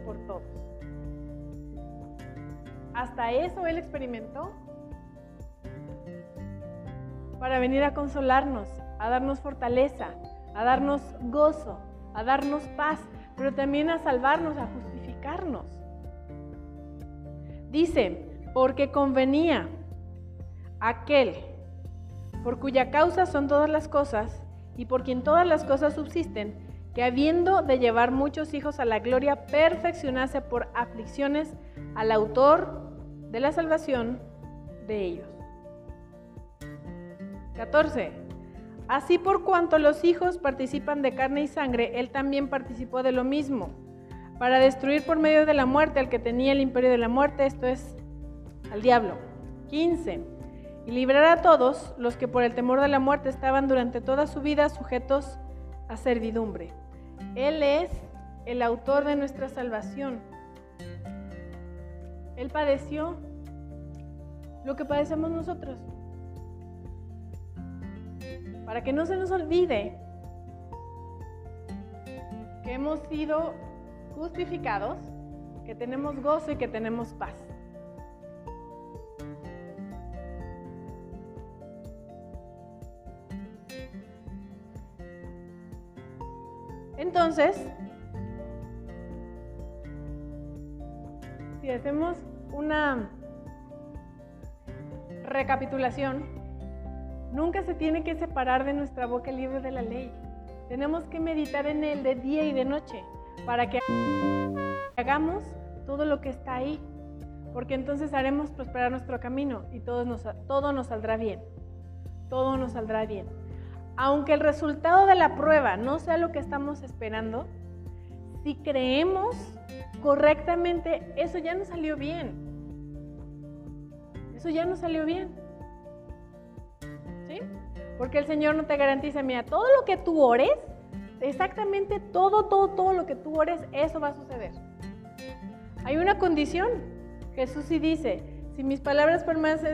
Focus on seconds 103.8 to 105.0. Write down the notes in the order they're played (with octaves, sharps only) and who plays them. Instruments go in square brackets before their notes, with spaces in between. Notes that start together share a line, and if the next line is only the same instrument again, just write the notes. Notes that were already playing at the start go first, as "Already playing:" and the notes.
Already playing: [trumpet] C5
[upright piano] A#2
G2
G2
[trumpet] C#5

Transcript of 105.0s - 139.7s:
hagamos todo lo que está ahí, porque entonces haremos prosperar nuestro camino y todo nos, todo nos saldrá bien. Todo nos saldrá bien. Aunque el resultado de la prueba no sea lo que estamos esperando, si creemos correctamente, eso ya no salió bien. Eso ya no salió bien. ¿Sí? Porque el Señor no te garantiza, mira, todo lo que tú ores, exactamente todo, todo, todo lo que tú ores, eso va a suceder. Hay una condición. Jesús sí dice, si mis palabras permanecen